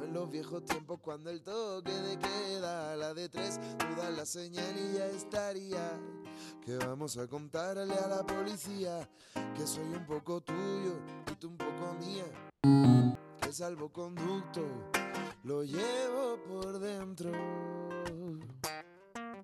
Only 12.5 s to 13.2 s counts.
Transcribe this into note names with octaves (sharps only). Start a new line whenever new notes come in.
C#3 C#4
B2 B3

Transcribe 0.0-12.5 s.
los viejos tiempos cuando el toque de queda, la de tres, tú das la señal y ya estaría que vamos a contarle a la policía que soy un poco tuyo y tú un poco mía,